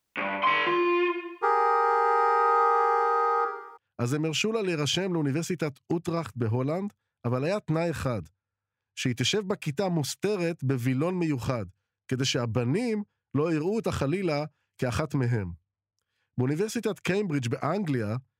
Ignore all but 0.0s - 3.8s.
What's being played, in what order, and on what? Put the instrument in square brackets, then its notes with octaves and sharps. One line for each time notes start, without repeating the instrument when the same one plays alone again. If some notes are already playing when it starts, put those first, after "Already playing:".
[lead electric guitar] D2 G2
D#3 C6
F4
[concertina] G4 G#4 A#4